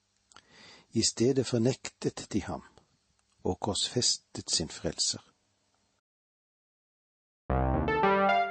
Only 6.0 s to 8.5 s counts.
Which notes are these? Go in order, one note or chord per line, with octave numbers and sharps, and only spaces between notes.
C2
D#2
A4
G3
F5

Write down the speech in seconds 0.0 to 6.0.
I stedet fornektet de ham og korsfestet sin frelser.